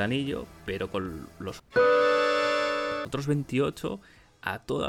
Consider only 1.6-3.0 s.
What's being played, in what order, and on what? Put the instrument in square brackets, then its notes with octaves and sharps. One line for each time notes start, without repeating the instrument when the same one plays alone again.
[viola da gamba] D4 A4 C#5 [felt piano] B4 [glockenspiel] D#6 F#6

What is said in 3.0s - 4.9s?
otros 28 a toda